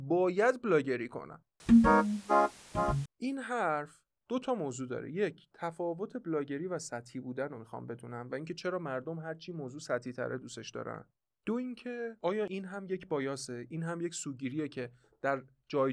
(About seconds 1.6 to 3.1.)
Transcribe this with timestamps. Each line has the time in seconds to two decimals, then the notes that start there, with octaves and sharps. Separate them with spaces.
1.69 A#3
1.84 G#3 B3 D#4 A#4 C#5
2.29 G#3 C#4 F4 G#4
2.75 F3 G#3 C#4 F4 G#4
2.88 C#3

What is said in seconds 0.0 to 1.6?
باید بلاگری کنم.